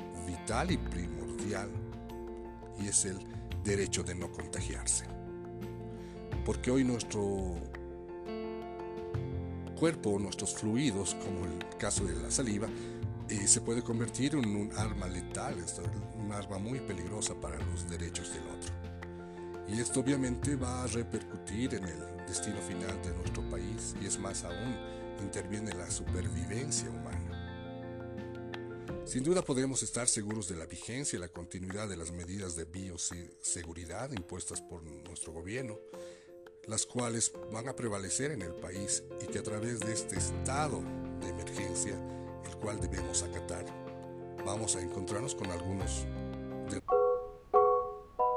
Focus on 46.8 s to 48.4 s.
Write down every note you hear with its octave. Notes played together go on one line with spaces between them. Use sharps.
G#4 B4 F#5 C#6
G#4 B4 F#5 C#6
B4 D#5 F#5 B5